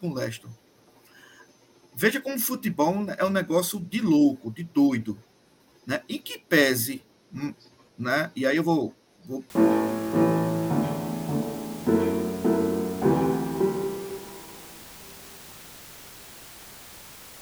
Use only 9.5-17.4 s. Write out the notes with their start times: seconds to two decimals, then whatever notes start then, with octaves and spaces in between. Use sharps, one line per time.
9.55 A1 A2 E3
10.13 A1 A2 E3
10.71 E2 D3 A3
11.29 E2 D3 A3
11.87 F#2 F#3 A3 E4 A4
12.44 F#2 F#3 A3 E4 A4
13.02 D2 C3 E3 G3
13.60 G3